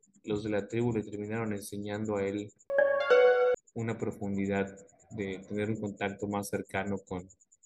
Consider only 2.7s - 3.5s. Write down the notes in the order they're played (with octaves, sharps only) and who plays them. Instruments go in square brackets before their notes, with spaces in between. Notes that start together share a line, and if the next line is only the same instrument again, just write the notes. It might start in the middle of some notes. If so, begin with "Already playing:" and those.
Already playing: [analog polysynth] C#5
[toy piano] D5
[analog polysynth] F5
[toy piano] B4 [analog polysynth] F#5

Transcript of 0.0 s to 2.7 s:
los de la tribu le terminaron enseñando a él